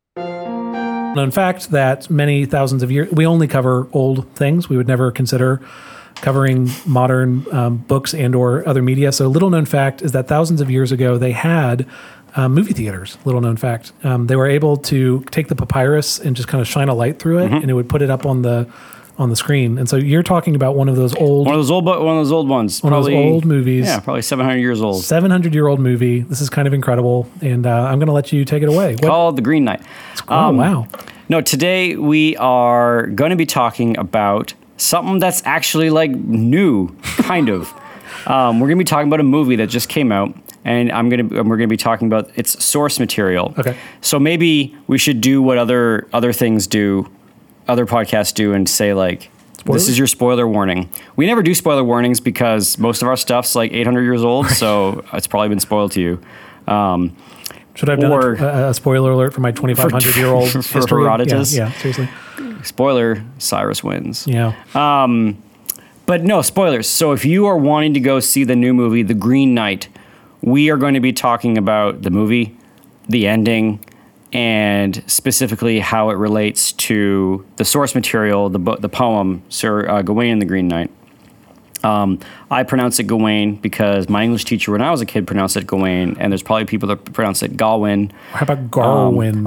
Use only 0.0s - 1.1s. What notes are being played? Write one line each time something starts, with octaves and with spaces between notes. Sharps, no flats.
F3 F5
A#3
A#3 G5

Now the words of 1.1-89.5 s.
known fact that many thousands of years we only cover old things. We would never consider covering modern um, books and or other media. So little known fact is that thousands of years ago they had uh, movie theaters. Little known fact, um, they were able to take the papyrus and just kind of shine a light through it, and it would put it up on the on the screen. And so you're talking about one of those old One of those old, one of those old ones. One of those old movies. Yeah, probably 700 years old. 700 year old movie. This is kind of incredible, and uh, I'm going to let you take it away. What, Called The Green Knight. oh Um, wow! No, today we are going to be talking about something that's actually like new, kind of. Um, we're going to be talking about a movie that just came out, and I'm to we're going to be talking about its source material. Okay. So maybe we should do what other other things do, other podcasts do, and say like. Spoilers? This is your spoiler warning. We never do spoiler warnings because most of our stuff's like 800 years old, so it's probably been spoiled to you. Um, Should I have done a, a spoiler alert for my 2,500 year old for history? Herodotus? Yeah, yeah, seriously. spoiler: Cyrus wins. Yeah. Um, But no, spoilers. So if you are wanting to go see the new movie, The Green Knight, we are going to be talking about the movie, the ending, and specifically how it relates to the source material, the the poem Sir uh, Gawain and the Green Knight. Um, I pronounce it Gawain because my English teacher when I was a kid pronounced it Gawain, and there's probably people that pronounce it Galwin How about um, Garwin?